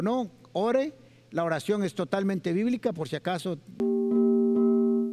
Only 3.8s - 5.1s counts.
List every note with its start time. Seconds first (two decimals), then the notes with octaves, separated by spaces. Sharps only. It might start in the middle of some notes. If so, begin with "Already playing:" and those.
Already playing: A#3 G4
4.11 A#3 G4
4.55 A#3 G4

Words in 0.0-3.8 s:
no, ore. La oración es totalmente bíblica, por si acaso